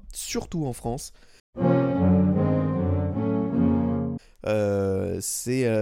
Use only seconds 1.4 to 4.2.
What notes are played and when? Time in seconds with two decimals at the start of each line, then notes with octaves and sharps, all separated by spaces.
1.55 C3 F3 A#3 C#4
1.95 F#2 D3 F#3
2.33 G2 D#3 G#3 C4
2.72 F#2 D3 F#3
3.12 A2 F#3 A3 C#4
3.50 F2 C#3 F3 A#3 C#4